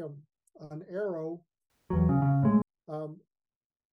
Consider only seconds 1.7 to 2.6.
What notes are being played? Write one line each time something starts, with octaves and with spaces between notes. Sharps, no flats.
E2 F#3
C#3
C#3
A2 G#3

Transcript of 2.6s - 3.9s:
um,